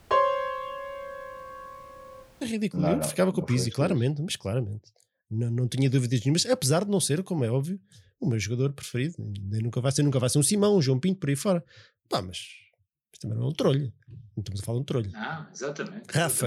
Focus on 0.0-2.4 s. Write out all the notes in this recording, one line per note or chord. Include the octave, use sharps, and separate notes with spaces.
C5 C#5 C6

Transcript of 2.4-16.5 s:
é ridículo. Não, eu não, ficava com o Pizzi, claramente, mas claramente. Não, não tinha dúvidas nenhumas, apesar de não ser, como é óbvio, o meu jogador preferido. Nem nunca vai ser, nunca vai ser um Simão, um João Pinto, por aí fora. Pá, mas, mas também não é um trolho. Não estamos a falar de um trolho. Ah, exatamente. Rafa.